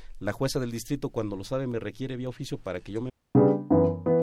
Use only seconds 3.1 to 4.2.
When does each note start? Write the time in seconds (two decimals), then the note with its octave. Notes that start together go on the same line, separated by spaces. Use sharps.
3.35 C#3 G3 B3 D4
3.70 F#2 E3 B3
4.06 E3 B3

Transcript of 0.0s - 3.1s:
La jueza del distrito, cuando lo sabe, me requiere vía oficio para que yo me